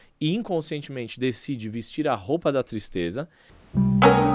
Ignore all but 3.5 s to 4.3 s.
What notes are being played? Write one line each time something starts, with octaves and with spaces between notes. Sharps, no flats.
C#2 C3 G3
A3 B3 C#4 A#4 G5 A#5
D4 D#6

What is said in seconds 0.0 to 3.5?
e inconscientemente decide vestir a roupa da tristeza